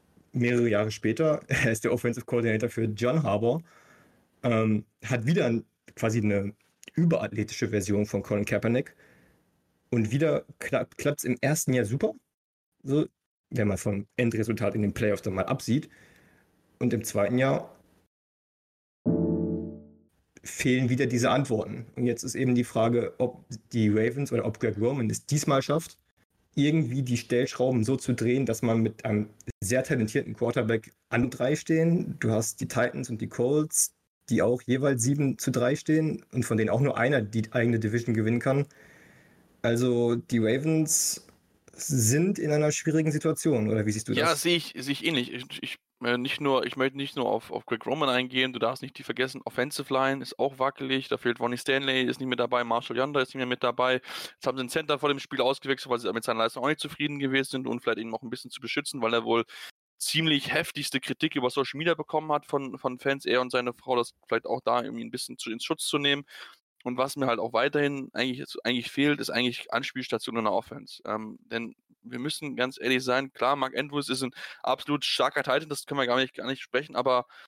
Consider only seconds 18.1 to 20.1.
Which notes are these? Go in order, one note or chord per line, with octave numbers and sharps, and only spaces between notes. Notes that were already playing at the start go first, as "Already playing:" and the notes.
F2 E3 A3 D4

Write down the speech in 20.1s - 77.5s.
fehlen wieder diese Antworten. Und jetzt ist eben die Frage, ob die Ravens oder ob Greg Roman es diesmal schafft, irgendwie die Stellschrauben so zu drehen, dass man mit einem sehr talentierten Quarterback an drei stehen. Du hast die Titans und die Colts, die auch jeweils 7 zu 3 stehen und von denen auch nur einer die eigene Division gewinnen kann. Also die Ravens sind in einer schwierigen Situation, oder wie siehst du das? Ja, sehe ich, sehe ich ähnlich. Ich, ich nicht nur, ich möchte nicht nur auf, auf Greg Roman eingehen, du darfst nicht die vergessen, Offensive Line ist auch wackelig, da fehlt Ronnie Stanley, ist nicht mehr dabei, Marshall Yonder ist nicht mehr mit dabei. Jetzt haben sie einen Center vor dem Spiel ausgewechselt, weil sie mit seiner Leistung auch nicht zufrieden gewesen sind und vielleicht ihn noch ein bisschen zu beschützen, weil er wohl ziemlich heftigste Kritik über Social Media bekommen hat von, von Fans, er und seine Frau, das vielleicht auch da irgendwie ein bisschen zu, ins Schutz zu nehmen. Und was mir halt auch weiterhin eigentlich, eigentlich fehlt, ist eigentlich Anspielstation in der Offense. Ähm, denn wir müssen ganz ehrlich sein, klar, Mark Andrews ist ein absolut starker Titan, das können wir gar nicht, gar nicht sprechen, aber